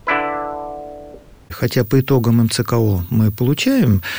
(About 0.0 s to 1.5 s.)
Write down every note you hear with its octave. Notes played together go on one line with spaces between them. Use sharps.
D3 D4 E4 B4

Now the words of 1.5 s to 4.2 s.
Хотя по итогам МЦКО мы получаем